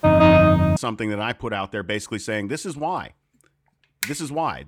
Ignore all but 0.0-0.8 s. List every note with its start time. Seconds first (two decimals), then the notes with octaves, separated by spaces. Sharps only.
0.04 G1 F2 D3 D#4
0.20 D#4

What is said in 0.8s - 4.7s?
something that I put out there, basically saying this is why. This is why.